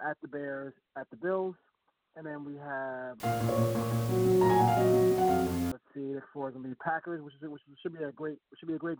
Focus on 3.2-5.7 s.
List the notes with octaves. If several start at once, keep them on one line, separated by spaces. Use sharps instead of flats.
A#2 F5
A#2
C#5
A#2
A#2
A#2
F#3
F#3
A#2 A#5
G#5
A#2 F#5
F5
F#3 D#5
F#3
F#3
F#5
F2 F5
F2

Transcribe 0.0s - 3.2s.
at the Bears, at the Bills, and then we have